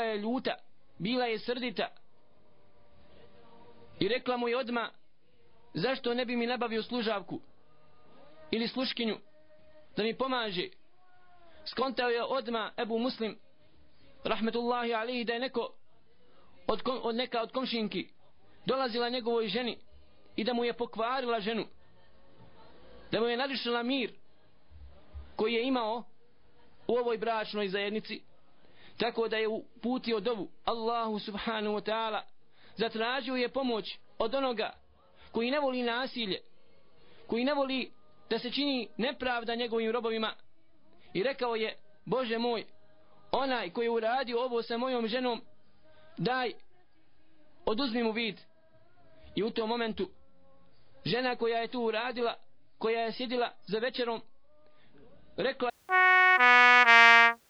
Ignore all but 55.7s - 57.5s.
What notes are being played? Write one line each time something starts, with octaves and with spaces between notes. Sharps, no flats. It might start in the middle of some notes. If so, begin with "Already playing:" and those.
F#4
B3
A#3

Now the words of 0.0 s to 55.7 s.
je ljuta bila je srdita. I rekla mu je odma zašto ne bi mi nabavio služavku? Ili sluškinju da mi pomaže. Skontao je odma Ebu Muslim rahmetullahi alihi da je neko od, od neka od komšinki dolazila njegovoj ženi i da mu je pokvarila ženu da mu je nadišila mir koji je imao u ovoj bračnoj zajednici. Tako da je uputio dovu Allahu subhanahu wa ta'ala zatražio je pomoć od onoga koji ne voli nasilje koji ne voli da se čini nepravda njegovim robovima. I rekao je Bože moj onaj koji je uradio ovo sa mojom ženom daj oduzmi mu vid. I u tom momentu žena koja je tu uradila koja je sjedila za večerom rekla